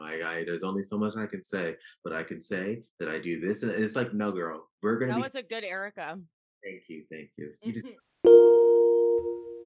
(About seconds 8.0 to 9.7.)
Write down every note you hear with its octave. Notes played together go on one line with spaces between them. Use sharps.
F4 A#4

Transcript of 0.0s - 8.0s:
I, I there's only so much I can say, but I can say that I do this. And it's like, no, girl, we're gonna That be was a good Erika. thank you, thank you. you just, Mhm.